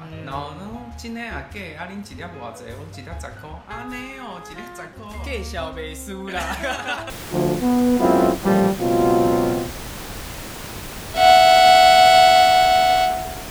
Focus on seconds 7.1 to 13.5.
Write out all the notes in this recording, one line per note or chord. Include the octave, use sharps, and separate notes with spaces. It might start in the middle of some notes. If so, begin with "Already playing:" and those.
D2 F3
B3
F#2 G#3 B3 C4 E4 F4
A1 A#2 F3 G3
C#2 B2 F#3 C4 F4
E5 F#5